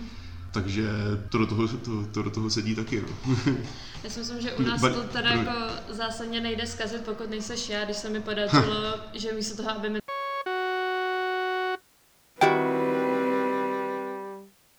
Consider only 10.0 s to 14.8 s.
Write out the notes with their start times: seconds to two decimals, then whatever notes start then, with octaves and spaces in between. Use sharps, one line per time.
10.08 C#5
10.46 F#4
12.41 D#3 G3 C4 E4 F#4 G4 B4 G5